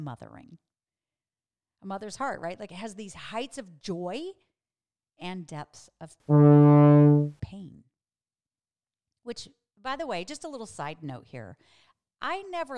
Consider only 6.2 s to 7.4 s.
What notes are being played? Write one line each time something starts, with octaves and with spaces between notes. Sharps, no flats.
D3